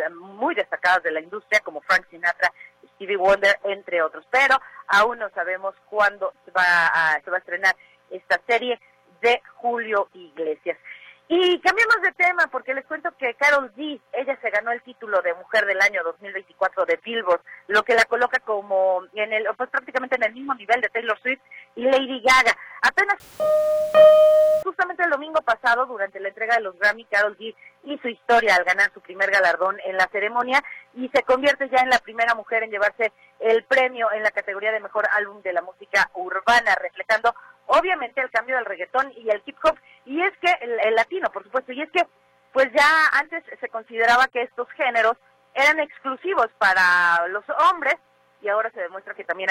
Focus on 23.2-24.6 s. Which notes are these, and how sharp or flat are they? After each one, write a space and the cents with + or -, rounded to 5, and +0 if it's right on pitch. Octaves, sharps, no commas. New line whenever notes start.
D#5 -25
D#5 -10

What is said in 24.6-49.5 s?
justamente el domingo pasado, durante la entrega de los Grammy, Carol G hizo historia al ganar su primer galardón en la ceremonia y se convierte ya en la primera mujer en llevarse el premio en la categoría de mejor álbum de la música urbana, reflejando obviamente el cambio del reggaetón y el hip hop, y es que el latino, por supuesto, y es que pues ya antes se consideraba que estos géneros eran exclusivos para los hombres y ahora se demuestra que también